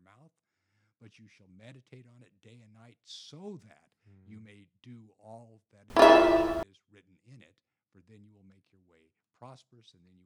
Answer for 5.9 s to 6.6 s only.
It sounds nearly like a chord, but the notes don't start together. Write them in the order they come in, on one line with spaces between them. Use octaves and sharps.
E4 F4 E5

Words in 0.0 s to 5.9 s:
mouth, but you shall meditate on it day and night, so that you may do all that